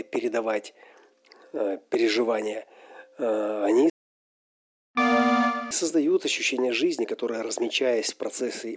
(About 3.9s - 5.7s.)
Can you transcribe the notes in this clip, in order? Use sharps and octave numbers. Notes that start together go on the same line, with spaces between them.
A#3 B3 D5 F5 D6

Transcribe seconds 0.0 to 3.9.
передавать переживания, они